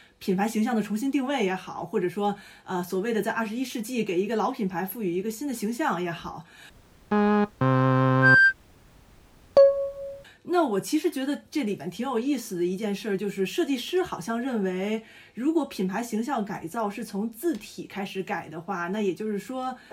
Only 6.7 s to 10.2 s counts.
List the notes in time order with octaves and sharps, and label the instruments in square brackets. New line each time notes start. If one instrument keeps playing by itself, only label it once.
[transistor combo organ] G#3
C3
[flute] G6
[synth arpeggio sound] C#5